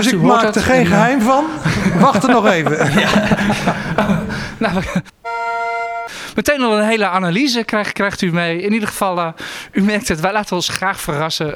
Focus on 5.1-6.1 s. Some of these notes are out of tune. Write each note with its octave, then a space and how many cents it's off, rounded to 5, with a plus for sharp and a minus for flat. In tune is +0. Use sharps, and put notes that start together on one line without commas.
A#4 +0 F5 -15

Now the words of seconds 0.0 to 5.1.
Dus ik maak er geen En, eh, geheim van. Wacht er nog even. Nou,